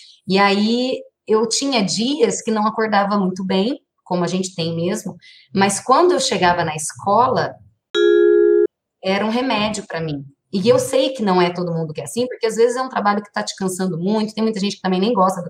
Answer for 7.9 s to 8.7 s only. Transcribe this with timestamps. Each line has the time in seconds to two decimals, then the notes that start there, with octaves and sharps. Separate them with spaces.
7.95 F4 G#4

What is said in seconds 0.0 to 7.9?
E aí, eu tinha dias que não acordava muito bem, como a gente tem mesmo, mas quando eu chegava na escola,